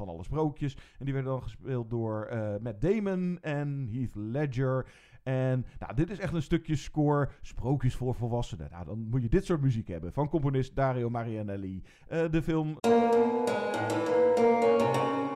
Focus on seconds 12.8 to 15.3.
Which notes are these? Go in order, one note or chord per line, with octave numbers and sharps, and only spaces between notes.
A#3
B2
G#3
A2
E3
A#3
A#3
C#4
C3
C#3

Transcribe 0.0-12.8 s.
van alle sprookjes. En die werden dan gespeeld door uh, Matt Damon en Heath Ledger. En nou, dit is echt een stukje score, sprookjes voor volwassenen. Nou, dan moet je dit soort muziek hebben van componist Dario Marianelli. Uh, de film